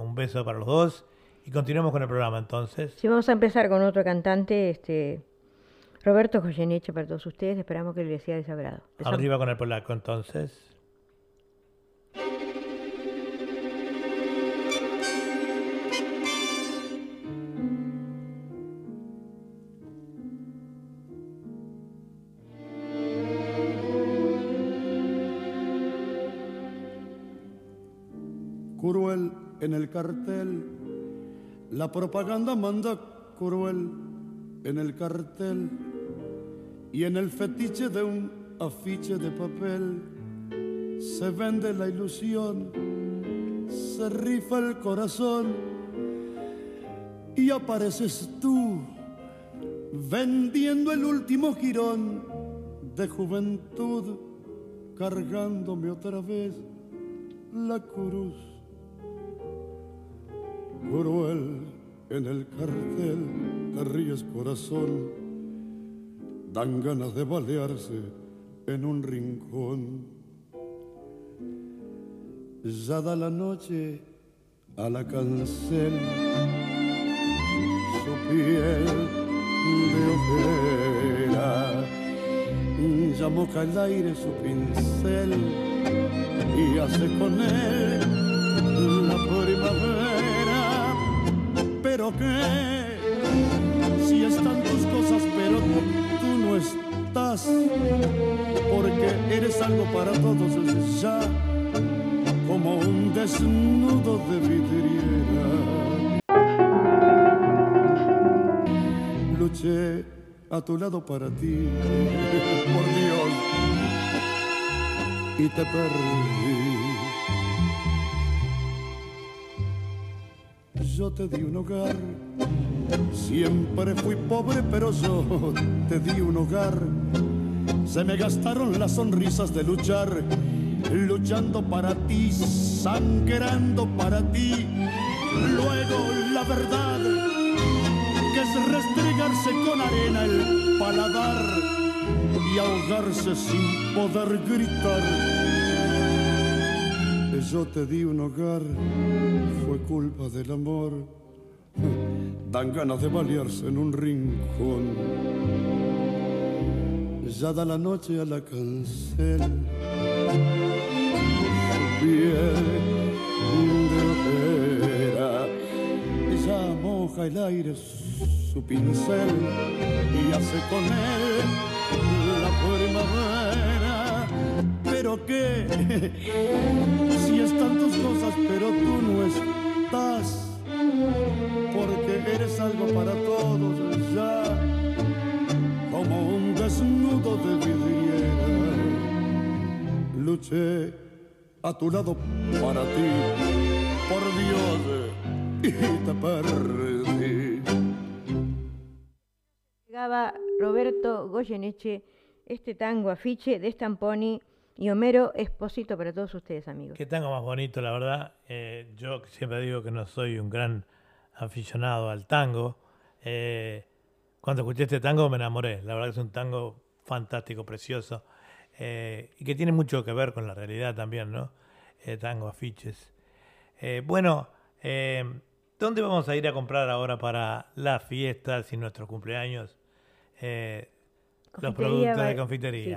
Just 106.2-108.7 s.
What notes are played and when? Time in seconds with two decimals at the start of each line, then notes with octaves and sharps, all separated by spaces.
106.29 G4
106.35 B2 G#4
106.59 F#4
106.72 C2
106.85 F4
106.92 F#4
107.01 F4
107.08 C2 F#4
107.18 F4
107.25 F#4
107.34 F4
107.43 F#4
107.46 B2 F4
107.58 F#4
107.67 F4
107.75 F#4
107.83 D#3 F4
107.91 F#4
107.99 F4
108.08 F#4
108.16 F4
108.21 G2 F#4
108.32 F4
108.48 E4